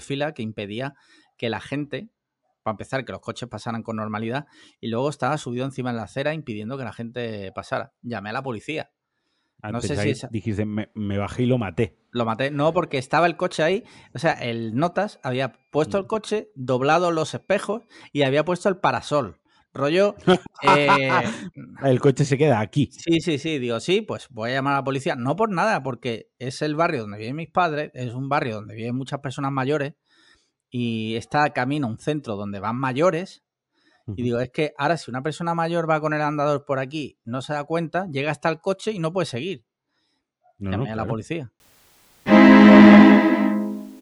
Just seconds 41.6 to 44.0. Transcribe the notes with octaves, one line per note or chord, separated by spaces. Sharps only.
G#3 C4 D#4 E4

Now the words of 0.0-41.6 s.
fila que impedía que la gente, para empezar, que los coches pasaran con normalidad, y luego estaba subido encima en la acera impidiendo que la gente pasara. Llamé a la policía. No Antes sé si esa- dijiste, me, me bajé y lo maté. Lo maté. No, porque estaba el coche ahí. O sea, el Notas había puesto el coche, doblado los espejos y había puesto el parasol. Rollo. eh, El coche se queda aquí. sí, sí, sí. Digo, sí, pues voy a llamar a la policía. No por nada, porque es el barrio donde viven mis padres, es un barrio donde viven muchas personas mayores y está camino a un centro donde van mayores. Y digo, es que ahora si una persona mayor va con el andador por aquí, no se da cuenta, llega hasta el coche y no puede seguir. No, Llamé no, a la claro. policía.